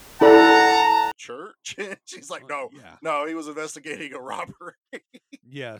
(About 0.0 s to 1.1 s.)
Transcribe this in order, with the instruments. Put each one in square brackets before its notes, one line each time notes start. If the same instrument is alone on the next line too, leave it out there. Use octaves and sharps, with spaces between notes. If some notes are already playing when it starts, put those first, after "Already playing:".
[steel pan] E4 A4 D5 [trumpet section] F#5 A5 A#5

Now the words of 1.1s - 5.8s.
church. She's like, no, yeah. no, he was investigating a robbery. Yeah,